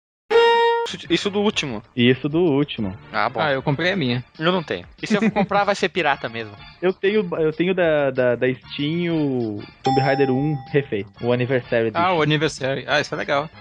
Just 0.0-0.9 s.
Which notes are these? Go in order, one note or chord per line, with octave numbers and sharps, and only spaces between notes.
A#4